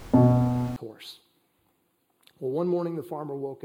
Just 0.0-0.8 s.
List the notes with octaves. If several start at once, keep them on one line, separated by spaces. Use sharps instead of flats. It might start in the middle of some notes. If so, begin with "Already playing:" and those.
B2